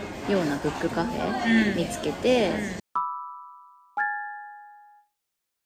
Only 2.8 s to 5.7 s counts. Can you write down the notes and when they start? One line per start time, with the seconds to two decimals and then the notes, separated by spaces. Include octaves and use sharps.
2.95 B5 D6 E6
3.97 G#5 F6 G#6 A6